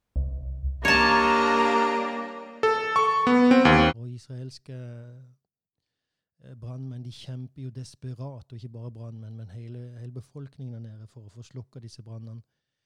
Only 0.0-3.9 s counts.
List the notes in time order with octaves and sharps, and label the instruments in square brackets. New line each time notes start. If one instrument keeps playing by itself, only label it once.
[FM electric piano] C2
[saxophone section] G3 D4 [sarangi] A#3 [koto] C#5 A5 [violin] D#5 A#5
[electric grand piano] A4
C#6
B3
C4
D#2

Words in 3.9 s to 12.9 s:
Og israelske brannmenn de kjemper jo desperat, og ikke bare brannmenn, men hele, hele befolkningen der nede for å få slukka disse brannene.